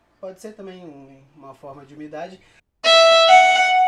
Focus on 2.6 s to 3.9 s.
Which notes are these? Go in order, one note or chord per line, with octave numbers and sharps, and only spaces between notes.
E5
F#5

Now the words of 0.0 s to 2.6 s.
Pode ser também um- uma forma de humildade.